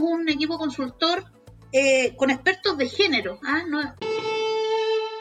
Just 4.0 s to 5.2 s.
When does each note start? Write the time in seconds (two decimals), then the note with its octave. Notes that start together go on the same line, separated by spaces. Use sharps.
4.02 A4
4.19 A4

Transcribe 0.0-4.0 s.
un equipo consultor con expertos de género, ¿ah?